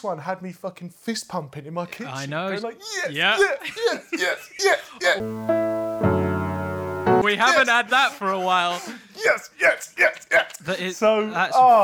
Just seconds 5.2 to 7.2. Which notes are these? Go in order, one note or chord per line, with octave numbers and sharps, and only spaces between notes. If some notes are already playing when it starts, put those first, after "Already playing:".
Already playing: A2 A3
E4
F#2 D3 A3
B2 F#3 A3 F#4